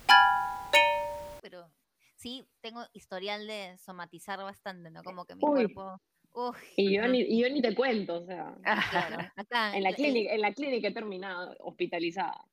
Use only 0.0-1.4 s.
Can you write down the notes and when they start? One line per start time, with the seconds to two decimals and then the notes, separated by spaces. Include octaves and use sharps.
0.09 G5 G#5 B5 F6 G#6 A6
0.73 D5 A#5 C#7 D#7 G7